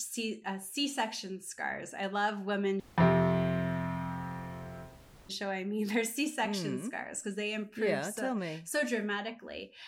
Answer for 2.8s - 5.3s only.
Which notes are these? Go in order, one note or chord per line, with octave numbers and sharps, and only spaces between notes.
F2 C3